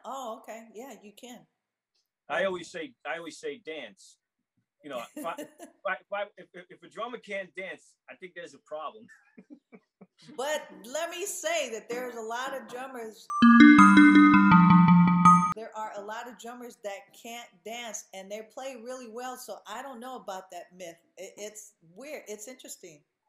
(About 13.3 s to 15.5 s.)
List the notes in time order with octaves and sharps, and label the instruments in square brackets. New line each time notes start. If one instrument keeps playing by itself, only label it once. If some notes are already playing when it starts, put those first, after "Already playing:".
Already playing: [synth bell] D6
A#3
D4
G3 D#6
D4
D4
G3
F3
F3
F3
F3
F3 D#6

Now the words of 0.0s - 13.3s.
Oh, okay. Yeah, you can. I always say I always say dance you know, if, I, if, I, if, if, a drummer can't dance, I think there's a problem. but let me say that there's a lot of drummers.